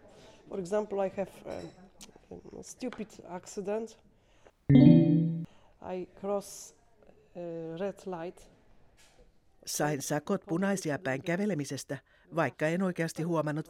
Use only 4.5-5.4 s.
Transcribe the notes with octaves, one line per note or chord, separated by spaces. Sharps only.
C#3
B3
D4
E3